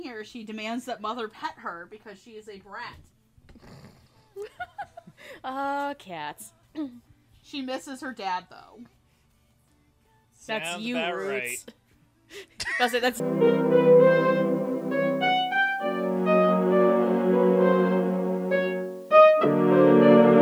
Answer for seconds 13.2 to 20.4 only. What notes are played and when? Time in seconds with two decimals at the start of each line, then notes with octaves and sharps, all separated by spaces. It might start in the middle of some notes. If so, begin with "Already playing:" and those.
Already playing: E3 G3 C4
13.41 A#4
13.71 B4
14.01 C5
14.91 C#5
15.22 F#5
15.52 G5
15.81 F#3 A#3 C#4 D5
16.27 D#5
16.71 D5
17.02 C5
17.32 B4
17.62 C5
18.52 C#5
19.12 D#5
19.41 D3 F#3 A#3 D4 E5
19.72 C5
20.02 D5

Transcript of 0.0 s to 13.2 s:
here, she demands that mother pet her because she is a brat. oh, cats. She misses her dad though. That's Sounds you, about Roots. right. I was that's